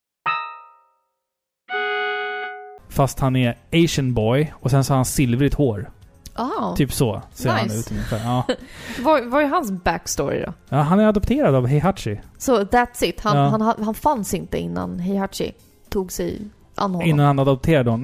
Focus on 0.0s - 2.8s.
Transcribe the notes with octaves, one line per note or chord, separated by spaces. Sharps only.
A#5 D#6 E6
G#4 F#5